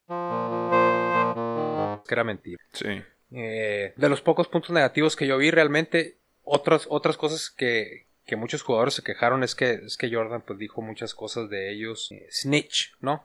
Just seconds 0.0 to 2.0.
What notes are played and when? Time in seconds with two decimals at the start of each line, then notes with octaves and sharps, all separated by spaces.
0.10 F3
0.30 A#2
0.51 F3
0.71 A#2 C5
0.93 F3
1.14 A#2
1.35 A#2
1.55 D#3
1.77 G#2